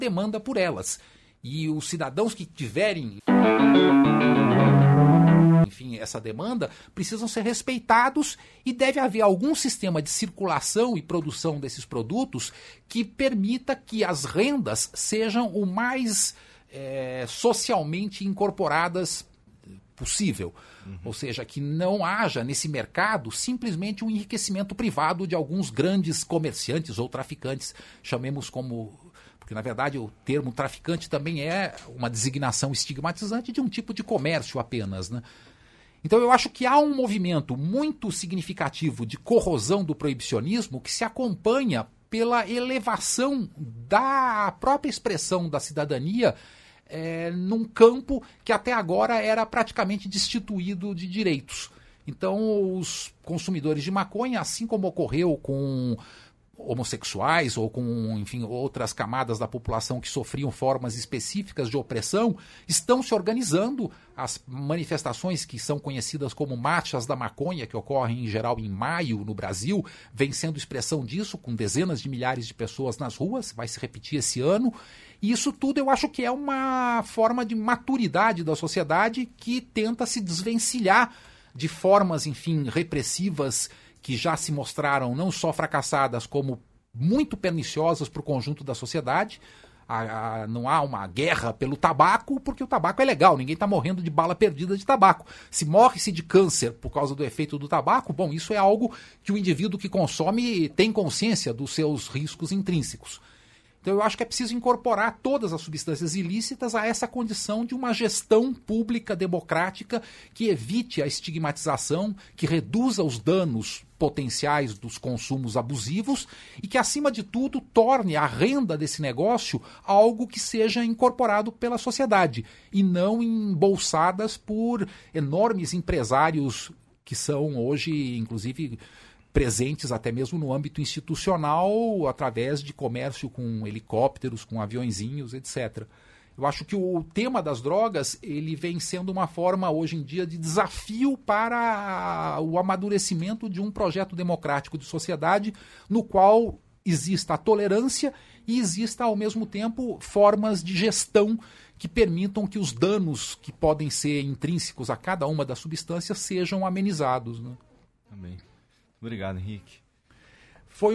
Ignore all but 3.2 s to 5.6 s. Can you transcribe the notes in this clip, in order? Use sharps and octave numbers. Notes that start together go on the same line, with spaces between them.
G2 B3
A2 A3
C#3
D3 F#3
C#3
A2 D3
B2
A2 C#3
G2 B2
A2 C#3
G2
F#2
D3
E3
G2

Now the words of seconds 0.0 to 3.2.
demanda por elas. E os cidadãos que tiverem,